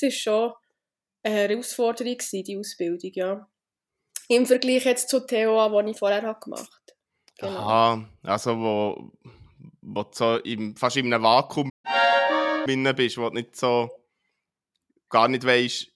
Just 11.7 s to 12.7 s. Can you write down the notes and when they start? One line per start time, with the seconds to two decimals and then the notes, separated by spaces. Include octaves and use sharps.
11.88 C#5 F5 G5 A#5
12.27 D#4 C#5 D5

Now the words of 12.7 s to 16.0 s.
drin bist, wo du nicht so gar nicht weißt,